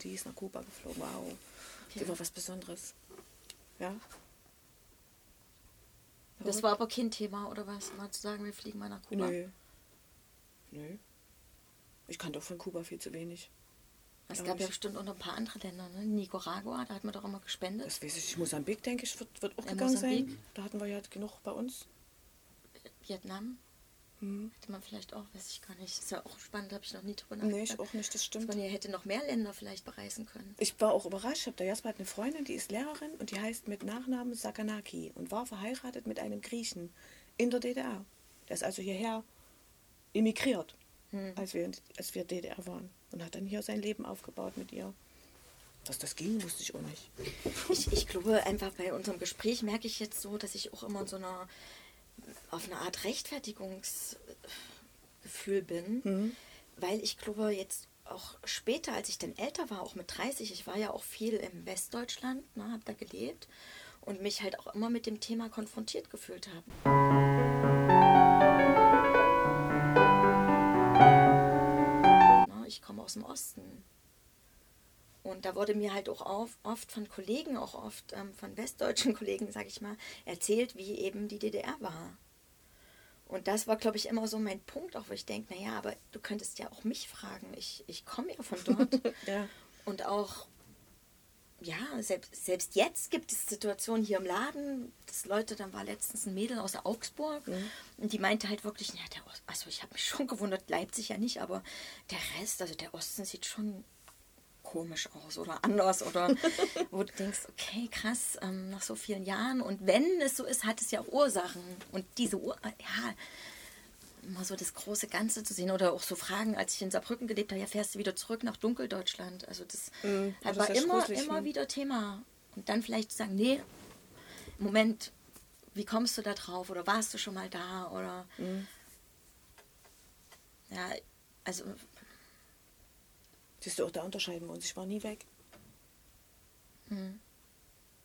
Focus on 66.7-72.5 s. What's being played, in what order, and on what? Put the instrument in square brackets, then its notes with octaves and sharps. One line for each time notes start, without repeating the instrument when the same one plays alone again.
[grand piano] C#3 B5
C#3
B3
C#3
F#3 A5
G5
C#4 F#5
C#4 D5
C#5
C#4
A4
C#4 B4
C#5
E4 B4
D3
D3
G3 B4
G3
D4
B2
G5
C#3 F#5
C#3
D4
D4
F#3 G5
A5
B3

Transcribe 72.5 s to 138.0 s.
Ne? Ich komme aus dem Osten. Und da wurde mir halt auch auf, oft von Kollegen, auch oft ähm, von westdeutschen Kollegen, sage ich mal, erzählt, wie eben die DDR war. Und das war, glaube ich, immer so mein Punkt, auch wo ich denke, naja, aber du könntest ja auch mich fragen. Ich, ich komme ja von dort. Ja. Und auch, ja, selbst, selbst jetzt gibt es Situationen hier im Laden, dass Leute, dann war letztens ein Mädel aus Augsburg und die meinte halt wirklich, ja, der Ost, also ich habe mich schon gewundert, Leipzig ja nicht, aber der Rest, also der Osten sieht schon komisch aus oder anders oder wo du denkst, okay, krass, ähm, nach so vielen Jahren und wenn es so ist, hat es ja auch Ursachen und diese Ur ja, mal so das große Ganze zu sehen oder auch so Fragen, als ich in Saarbrücken gelebt habe, ja, fährst du wieder zurück nach Dunkeldeutschland. Also das Mhm, das war ja immer, immer ne? wieder Thema. Und dann vielleicht zu sagen, nee, Moment, wie kommst du da drauf? Oder warst du schon mal da? Oder Mhm. ja, also Siehst du, auch da unterscheiden wir uns. Ich war nie weg. hm,